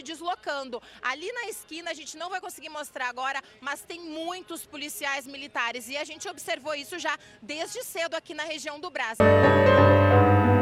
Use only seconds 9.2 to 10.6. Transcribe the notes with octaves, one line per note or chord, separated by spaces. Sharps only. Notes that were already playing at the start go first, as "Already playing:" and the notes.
Already playing: G2 A3 D5 D#5
G2 C#5
C5
G2
C5
G#2 B4
B3